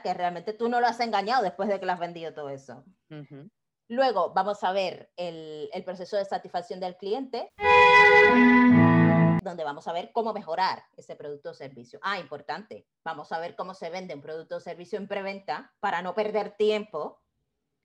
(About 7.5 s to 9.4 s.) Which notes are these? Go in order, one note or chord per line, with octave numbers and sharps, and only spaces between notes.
G#4 B4
B3
A2 E3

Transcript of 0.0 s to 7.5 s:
que realmente tú no lo has engañado después de que le has vendido todo eso. Luego vamos a ver el, el proceso de satisfacción del cliente,